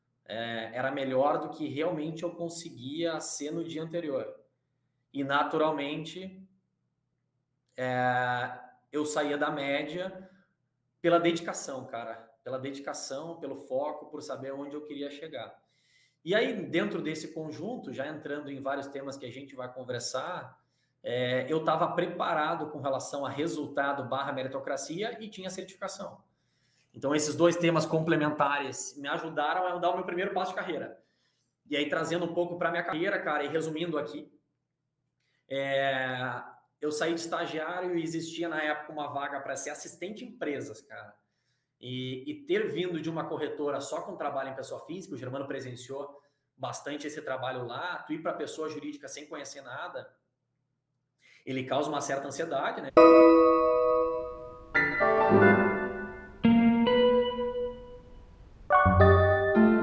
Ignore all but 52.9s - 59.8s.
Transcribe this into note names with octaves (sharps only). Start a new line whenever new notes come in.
E4 B4 D#5 B5 C#6 D#6
F6 A6 B6
A3 G4 D5
A5 D6
G#2 F#3 G3
B4 F5 A5
A#3
B4
D5 F#5 C#6
F#2
G4 D#5 A6
A3 F4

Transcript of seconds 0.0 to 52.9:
É, era melhor do que realmente eu conseguia ser no dia anterior. E naturalmente é, eu saía da média pela dedicação, cara, pela dedicação, pelo foco, por saber onde eu queria chegar. E aí, dentro desse conjunto, já entrando em vários temas que a gente vai conversar, é, eu estava preparado com relação a resultado barra meritocracia e tinha certificação. Então, esses dois temas complementares me ajudaram a dar o meu primeiro passo de carreira. E aí, trazendo um pouco para minha carreira, cara, e resumindo aqui, é, eu saí de estagiário e existia na época uma vaga para ser assistente em empresas, cara. E, e, ter vindo de uma corretora só com trabalho em pessoa física, o Germano presenciou bastante esse trabalho lá, tu ir para pessoa jurídica sem conhecer nada, ele causa uma certa ansiedade, né?